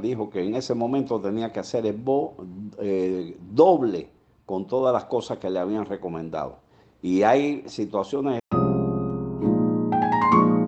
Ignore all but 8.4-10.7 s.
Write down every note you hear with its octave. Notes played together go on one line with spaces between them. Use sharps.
C2 C3 F3 G#3 C#4 D#6
A#2 F3 G#3 D#4
G5
G#5
A#5
C6
A#2 F3 G#3 D#4 C#6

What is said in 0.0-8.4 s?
dijo que en ese momento tenía que hacer el bo eh, doble con todas las cosas que le habían recomendado. Y hay situaciones